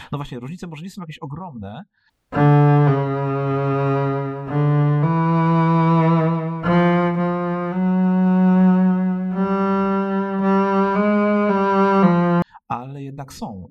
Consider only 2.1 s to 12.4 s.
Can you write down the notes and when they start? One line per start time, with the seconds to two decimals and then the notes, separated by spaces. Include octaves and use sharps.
2.33 D3
2.87 C#3
4.49 D3
5.02 E3
6.64 F3
7.18 F3
7.72 F#3
9.34 G3
10.42 G3
10.96 G#3
11.49 G3
12.03 F3